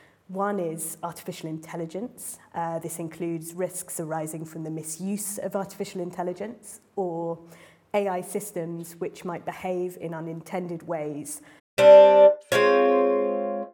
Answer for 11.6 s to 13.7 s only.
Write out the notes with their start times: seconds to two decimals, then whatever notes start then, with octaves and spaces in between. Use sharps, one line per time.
11.78 G3 C4 D4
12.52 G#3 C4 F4 C#5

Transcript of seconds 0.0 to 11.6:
One is artificial intelligence. Uh, this includes risks arising from the misuse of artificial intelligence or AI systems which might behave in unintended ways